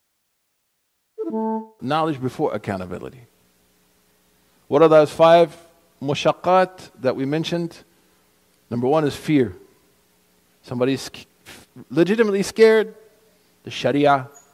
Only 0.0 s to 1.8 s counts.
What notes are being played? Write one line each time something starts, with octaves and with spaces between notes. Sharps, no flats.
A4
E4
A3